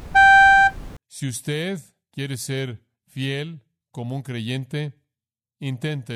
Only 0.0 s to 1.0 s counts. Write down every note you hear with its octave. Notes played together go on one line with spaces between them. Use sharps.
G5